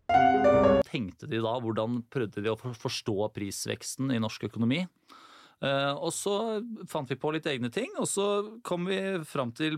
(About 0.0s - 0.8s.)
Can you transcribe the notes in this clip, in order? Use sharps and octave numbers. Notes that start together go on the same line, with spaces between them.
F5
C3 F#5
G#3
D5
C2
C#5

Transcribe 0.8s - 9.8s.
tenkte de da, hvordan prøvde de å forstå prisveksten i norsk økonomi. Eh, og så fant vi på litt egne ting, og så kom vi fram til